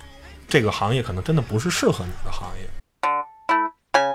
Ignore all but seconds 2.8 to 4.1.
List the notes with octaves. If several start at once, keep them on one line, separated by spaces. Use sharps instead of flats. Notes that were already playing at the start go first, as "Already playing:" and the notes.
D3
A3 E4
C#3 G#5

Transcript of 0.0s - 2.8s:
这个行业可能真的不是适合你的行业。